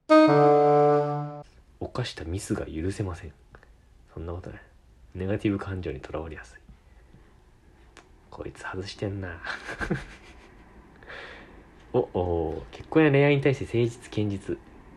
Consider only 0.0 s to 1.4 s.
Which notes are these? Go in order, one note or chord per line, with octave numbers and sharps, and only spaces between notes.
D#4
D3